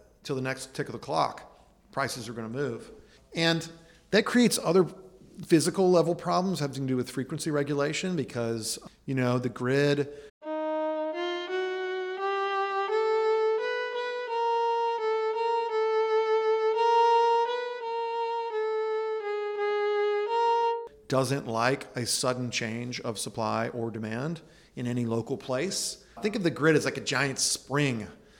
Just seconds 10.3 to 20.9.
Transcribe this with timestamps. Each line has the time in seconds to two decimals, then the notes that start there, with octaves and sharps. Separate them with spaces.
10.44 D#4
11.14 F4
11.50 F#4
12.19 G4
12.90 A4
13.60 B4
13.95 B4
14.30 A#4
15.00 A4
15.36 A#4
15.71 A4
16.76 A#4
17.48 B4
17.83 A#4
18.52 A4
19.22 G#4
19.58 G#4
20.29 A#4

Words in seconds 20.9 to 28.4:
doesn't like a sudden change of supply or demand in any local place. Think of the grid as like a giant spring